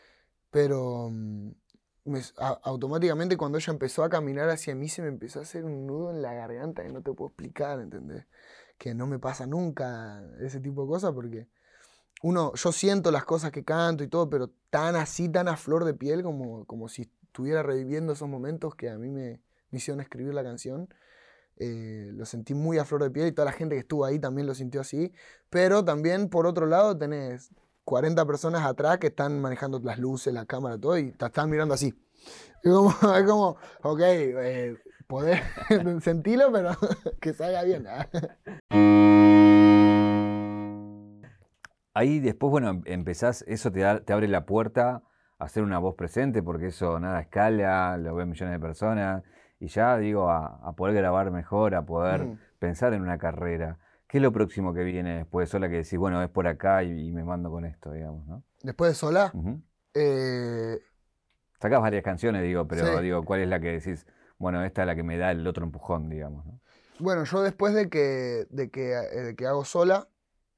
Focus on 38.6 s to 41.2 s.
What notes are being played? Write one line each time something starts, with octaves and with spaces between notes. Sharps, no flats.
G#2 D#4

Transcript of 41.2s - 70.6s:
Ahí después, bueno, empezás, eso te, da, te abre la puerta a ser una voz presente, porque eso nada escala, lo ven millones de personas, y ya digo, a, poder grabar mejor, a poder mm. pensar en una carrera. ¿Qué es lo próximo que viene después de Sola que decís, bueno, es por acá y, me mando con esto, digamos, ¿no? Después de Sola, eh, Sacás varias canciones, digo, pero digo, ¿cuál es la que decís, bueno, esta es la que me da el otro empujón, digamos, ¿no? Bueno, yo después de que, de que, eh, que hago Sola,